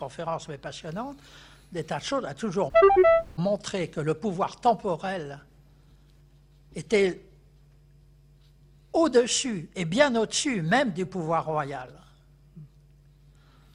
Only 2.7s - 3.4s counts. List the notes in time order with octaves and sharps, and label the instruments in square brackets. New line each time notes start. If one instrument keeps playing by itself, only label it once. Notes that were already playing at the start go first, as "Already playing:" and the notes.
[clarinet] E5
G4
G5
F#4
E5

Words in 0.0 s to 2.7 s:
conférence mais passionnante, des tas de choses, a toujours